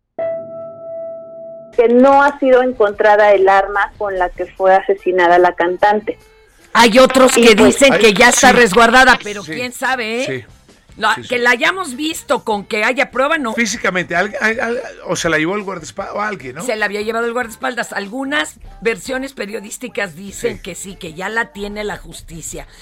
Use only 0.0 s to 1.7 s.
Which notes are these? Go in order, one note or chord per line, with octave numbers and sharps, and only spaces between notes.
E5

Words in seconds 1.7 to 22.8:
que no ha sido encontrada el arma con la que fue asesinada la cantante. Hay otros Y que pues- dicen que ya está sí. resguardada, pero Sí. quién sabe, ¿eh? Sí. La- Sí, sí. Que la hayamos visto con que haya prueba, no. Físicamente, al- al- al- o se la llevó el guardaespaldas o alguien, ¿no? Se la había llevado el guardaespaldas. Algunas versiones periodísticas dicen que sí, que ya la tiene la justicia.